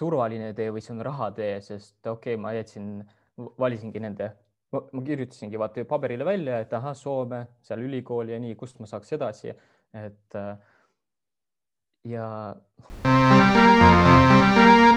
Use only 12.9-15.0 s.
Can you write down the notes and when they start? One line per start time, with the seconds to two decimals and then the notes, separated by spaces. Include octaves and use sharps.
13.05 C3
13.31 G3
13.55 A#3
13.80 F2
14.05 C3
14.30 G3
14.56 A#3